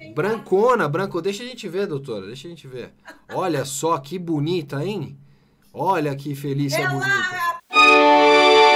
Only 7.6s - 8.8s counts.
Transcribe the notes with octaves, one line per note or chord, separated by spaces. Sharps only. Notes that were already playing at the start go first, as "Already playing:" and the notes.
D4 F#4 A4 D#6
D6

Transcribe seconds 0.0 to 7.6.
É, Brancona, branco. Deixa a gente ver, doutora, deixa a gente ver. Olha só que bonita, hein? Olha que Felícia ela, bonita.